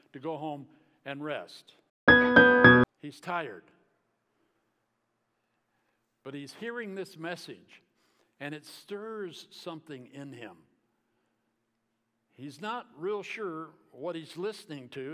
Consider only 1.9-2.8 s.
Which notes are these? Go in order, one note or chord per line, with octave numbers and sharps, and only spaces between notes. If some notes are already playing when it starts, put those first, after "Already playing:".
B3 G#6
B3 G6
B2 G#6